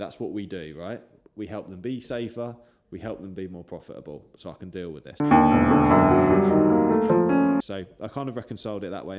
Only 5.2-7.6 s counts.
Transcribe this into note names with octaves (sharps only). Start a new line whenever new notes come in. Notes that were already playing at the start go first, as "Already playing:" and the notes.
Already playing: D3
D#2
E1
D3
F#2
F#3
G3
D#3
A#3
A3
F3
C#4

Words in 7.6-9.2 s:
So I kind of reconciled it that way.